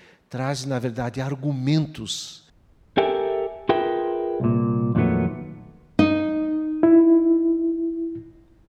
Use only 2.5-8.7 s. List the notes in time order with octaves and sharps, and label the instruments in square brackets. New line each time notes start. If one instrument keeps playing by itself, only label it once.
[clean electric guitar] G4 A4 A#4 E5 G5 G#5
F4 G#4 A#4 B4 E5 G5
C2 A#2
F2 A#2 D#3 F#3 A3 B3
[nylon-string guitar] D#4
[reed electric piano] E4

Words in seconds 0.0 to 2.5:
Trazem, na verdade, argumentos